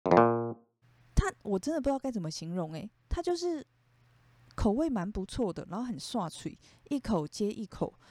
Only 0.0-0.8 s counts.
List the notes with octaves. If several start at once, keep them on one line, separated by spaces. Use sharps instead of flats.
F#2
F2
A#2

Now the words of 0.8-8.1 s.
它我真的不知道该怎么形容，哎，它就是口味蛮不错的，然后很刷脆，一口接一口，